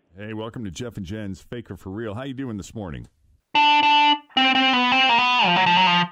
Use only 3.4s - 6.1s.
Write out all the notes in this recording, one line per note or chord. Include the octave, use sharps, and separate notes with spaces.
D4
D4
C4
C4
B3
C4
A#3
B3
F3
F#3
F3
F#3
F3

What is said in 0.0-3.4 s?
Hey, welcome to Jeff and Jen's Faker for Real. How you doing this morning?